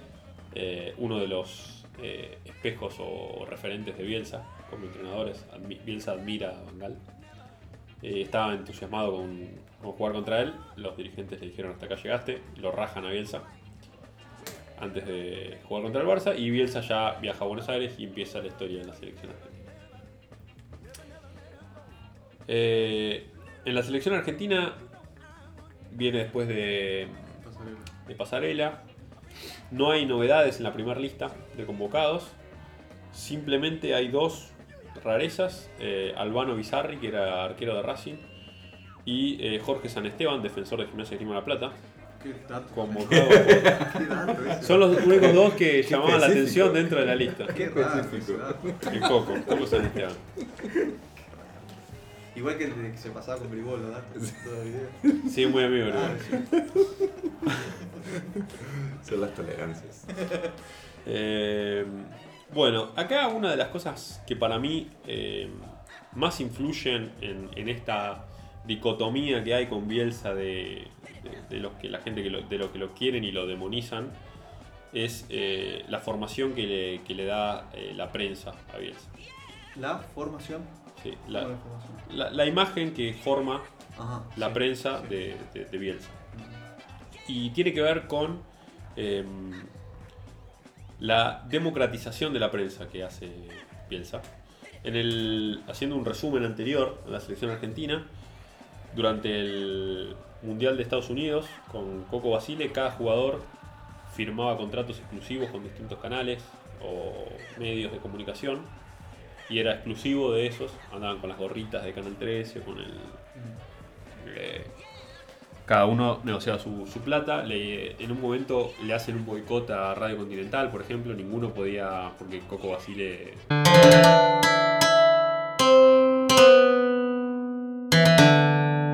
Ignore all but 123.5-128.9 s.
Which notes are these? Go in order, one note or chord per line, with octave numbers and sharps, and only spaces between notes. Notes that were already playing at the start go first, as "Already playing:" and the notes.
Already playing: D3
F3
E3
D3
E3
D4
E4
E4
C4
C4
B3
E3
E3
D3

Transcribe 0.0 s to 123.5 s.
eh, uno de los espejos o referentes de Bielsa como entrenadores. Admi- Bielsa admira a Van Gaal. Eh, estaba entusiasmado con, con jugar contra él. Los dirigentes le dijeron hasta acá llegaste. Lo rajan a Bielsa antes de jugar contra el Barça. Y Bielsa ya viaja a Buenos Aires y empieza la historia en la selección argentina. Eh, en la selección argentina viene después de, de Pasarela. No hay novedades en la primera lista de convocados. Simplemente hay dos rarezas. eh, Albano Bizarri, que era arquero de Racing. Y eh, Jorge San Esteban, defensor de Gimnasia de Grima de la Plata. Qué dato. Convocado por- Qué dato ese. Son los únicos dos que llamaban la específico. atención dentro de la lista. Qué dato. El Coco, Esteban. Igual que el de que se pasaba con Bribol, el video. Sí, muy amigo. ¿no? Ah. Son las tolerancias. Eh, bueno, acá una de las cosas que para mí eh, más influyen en, en esta dicotomía que hay con Bielsa de, de, los que la gente que lo, de lo que lo quieren y lo demonizan es eh, la formación que le, que le da eh, la prensa a Bielsa. La formación. Sí, ¿Cómo la, la formación? la- la imagen que forma Ajá. la sí. prensa sí. de, de- de Bielsa. Y tiene que ver con em, la democratización de la prensa que hace Bielsa. En el, haciendo un resumen anterior a la selección argentina, durante el Mundial de Estados Unidos, con Coco Basile, cada jugador firmaba contratos exclusivos con distintos canales o medios de comunicación. Y era exclusivo de esos, andaban con las gorritas de Canal 13 o con el, cada uno negociaba su, su plata. Le- en un momento le hacen un boicot a Radio Continental, por ejemplo. Ninguno podía, porque Coco Basile